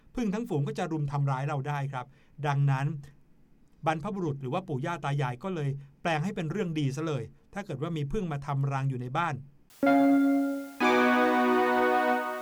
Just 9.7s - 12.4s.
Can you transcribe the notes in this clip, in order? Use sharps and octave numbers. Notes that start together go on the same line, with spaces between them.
C#4 F5
B3 D#4 F#4 G#5 D6